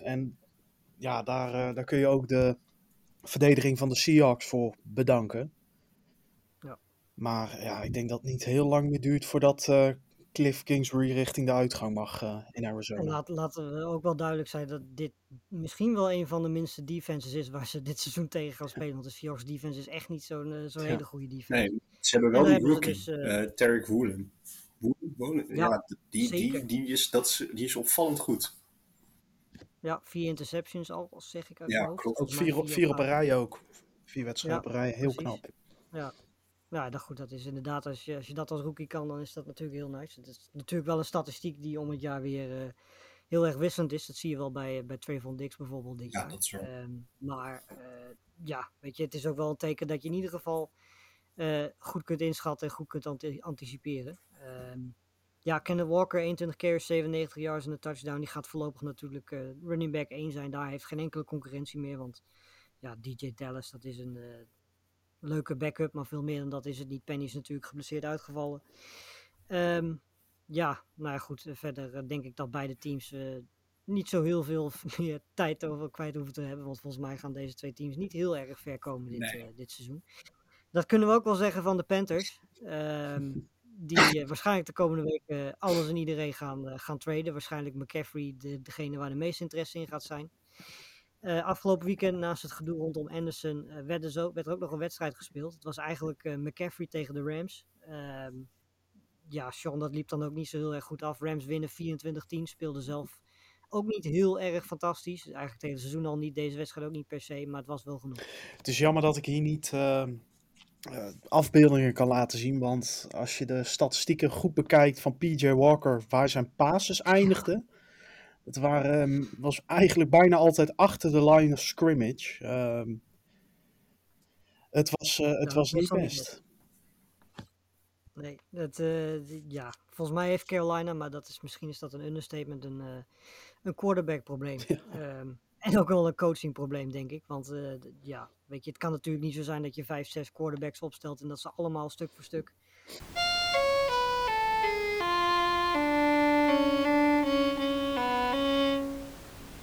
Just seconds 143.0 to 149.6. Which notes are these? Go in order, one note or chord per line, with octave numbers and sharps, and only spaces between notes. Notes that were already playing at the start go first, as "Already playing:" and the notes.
F5
C#5
B4
A4
G#4
F4
D4
C#4
D4
C#4
C#4
B3
C#4